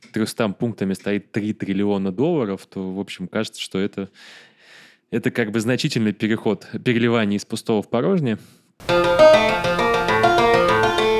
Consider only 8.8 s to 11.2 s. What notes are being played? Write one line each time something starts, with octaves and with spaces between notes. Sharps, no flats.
F3
F3
D#4
A3
F3
F3
A#3
F3
A2
F4
A#3
F3
A2
F4
A3